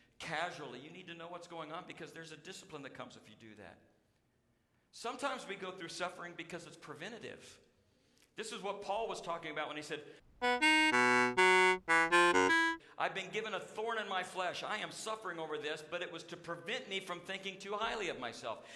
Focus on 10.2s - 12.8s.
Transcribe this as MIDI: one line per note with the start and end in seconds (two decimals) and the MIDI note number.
10.43 10.55 59
10.61 10.90 63
10.93 11.28 47
11.37 11.72 54
11.89 12.04 52
12.12 12.34 53
12.34 12.46 42
12.49 12.70 64